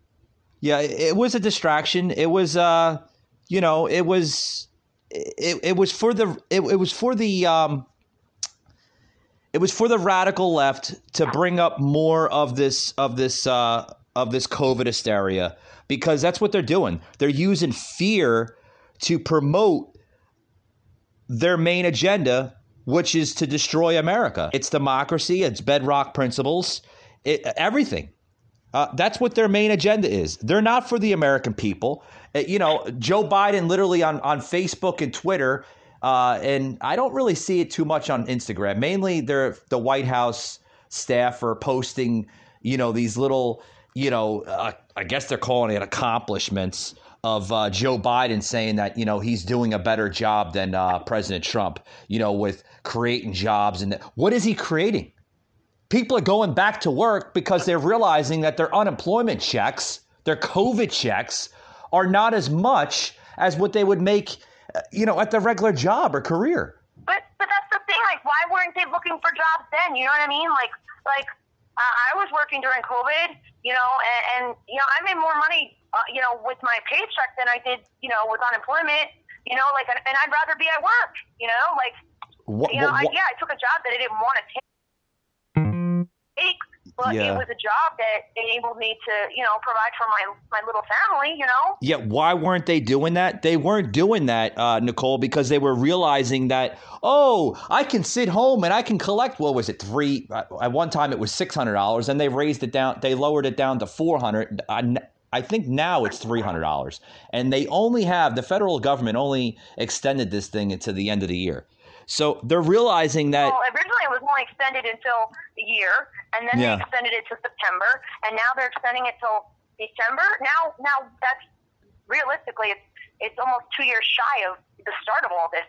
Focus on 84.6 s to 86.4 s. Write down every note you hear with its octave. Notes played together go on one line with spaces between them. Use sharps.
D#3
G#2
F3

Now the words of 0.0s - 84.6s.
Yeah, it it was a distraction. It was uh you know, it was it, it was for the it, it was for the um it was for the radical left to bring up more of this of this uh of this COVID hysteria because that's what they're doing. They're using fear to promote their main agenda, which is to destroy America. It's democracy, it's bedrock principles, it, everything. Uh, that's what their main agenda is. They're not for the American people. Uh, you know, Joe Biden literally on, on Facebook and Twitter, uh, and I don't really see it too much on Instagram. Mainly, they're the White House staff are posting, you know, these little, you know, uh, I guess they're calling it accomplishments of uh, Joe Biden saying that you know he's doing a better job than uh, President Trump. You know, with creating jobs and what is he creating? people are going back to work because they're realizing that their unemployment checks, their COVID checks, are not as much as what they would make, you know, at their regular job or career. But but that's the thing. Like, why weren't they looking for jobs then? You know what I mean? Like like uh, I was working during COVID. You know, and, and you know I made more money. Uh, you know, with my paycheck than I did. You know, with unemployment. You know, like, and I'd rather be at work. You know, like What, you know, what- I, yeah, I took a job that I didn't want to